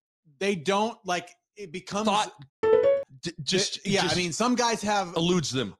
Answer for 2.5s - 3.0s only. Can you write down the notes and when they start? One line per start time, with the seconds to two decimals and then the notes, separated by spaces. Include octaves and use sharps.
2.63 A4
2.73 B4
2.83 C#5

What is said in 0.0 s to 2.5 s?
they don't like it becomes Thought